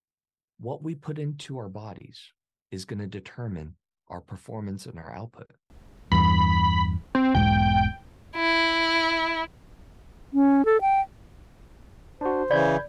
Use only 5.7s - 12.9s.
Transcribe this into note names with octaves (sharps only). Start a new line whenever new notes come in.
E2 G2 B5
C4
E1 B1 G#2 G5
E4
C#4
A4
G5
D4 F#4 C5
C#3 E3 D5 B5 G6 G#6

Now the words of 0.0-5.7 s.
what we put into our bodies is going to determine our performance and our output,